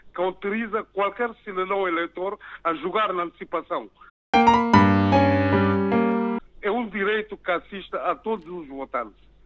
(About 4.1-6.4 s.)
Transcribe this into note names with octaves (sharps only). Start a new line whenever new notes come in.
A#3 G5
A#5
B5
G2 B5
C#4 G#5
G3
A#3